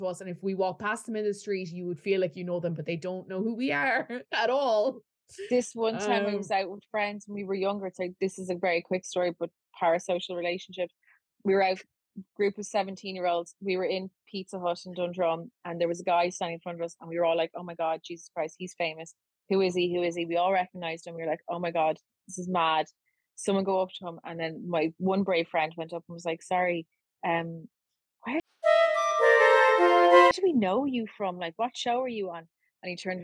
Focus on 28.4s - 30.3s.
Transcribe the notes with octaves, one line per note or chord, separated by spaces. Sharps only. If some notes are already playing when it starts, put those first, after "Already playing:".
D#5 E5
D6
A#4 C5 D5
A4 C5 A#5
F4 F5
F4 C5 B5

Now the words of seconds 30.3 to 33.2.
do we know you from? Like what show are you on? And he turned